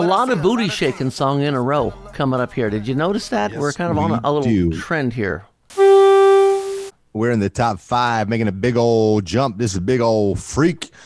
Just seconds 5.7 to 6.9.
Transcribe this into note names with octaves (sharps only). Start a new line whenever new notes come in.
G4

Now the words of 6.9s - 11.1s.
We're in the top five, making a big old jump. This is a big old freak